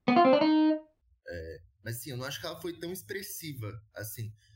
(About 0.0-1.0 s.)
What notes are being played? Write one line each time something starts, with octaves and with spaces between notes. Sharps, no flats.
B3
F4
C4
D4
D#4